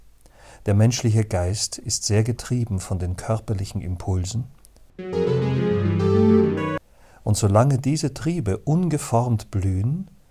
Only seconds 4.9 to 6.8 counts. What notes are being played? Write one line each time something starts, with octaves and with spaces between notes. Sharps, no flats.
F#3
F2 G#4 A#4
C3 A4 B4
G#3 G#4
F3
G2
E3
G2 G4 A4
A3
F#2
D#3
B4 C#5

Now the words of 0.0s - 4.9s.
Der menschliche Geist ist sehr getrieben von den körperlichen Impulsen,